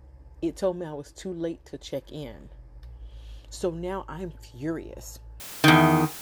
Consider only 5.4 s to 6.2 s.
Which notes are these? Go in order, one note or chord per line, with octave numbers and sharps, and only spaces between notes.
E2 D#3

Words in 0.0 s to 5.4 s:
it told me I was too late to check in. So now I'm furious.